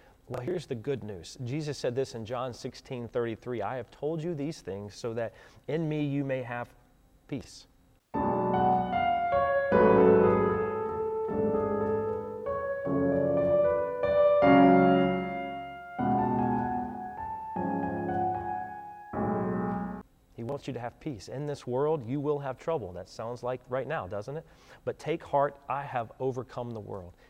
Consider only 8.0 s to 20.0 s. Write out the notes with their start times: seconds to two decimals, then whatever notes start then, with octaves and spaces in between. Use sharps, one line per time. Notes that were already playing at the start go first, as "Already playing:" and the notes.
8.14 B1 B2 G#3 B3 D4 A5
8.54 F#5
8.93 F5
9.32 C#5
9.71 A1 G#2 F#3 A3 C#4 B4
9.98 A4
10.23 G#4
10.49 A4
10.89 A4
11.28 A1 G#2 G#3 D4 A4
11.54 G#4
11.81 A4
12.07 B4
12.46 C#5
12.85 F#2 C#3 F3 A3 C#5
13.12 D5
13.37 D5
13.64 B4
14.03 D5
14.42 C#2 C#3 F#3 C#4 F5
15.99 C#2 B2 G#3 F#5
16.19 A5
16.39 G#5
16.58 F#5
16.78 G#5
17.17 A5
17.56 G#2 F3 G#3 C#4 G#5
17.83 G#5
18.08 F#5
18.35 G#5
19.13 B1 A2 G#3